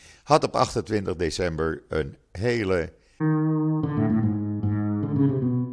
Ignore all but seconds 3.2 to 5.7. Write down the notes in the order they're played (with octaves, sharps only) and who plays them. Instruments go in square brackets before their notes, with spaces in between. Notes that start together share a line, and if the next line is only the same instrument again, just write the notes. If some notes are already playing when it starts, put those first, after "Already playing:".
Already playing: [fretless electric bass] D#3
D3
A2
A2
G#2
G#2
D3
C#3
C3
B2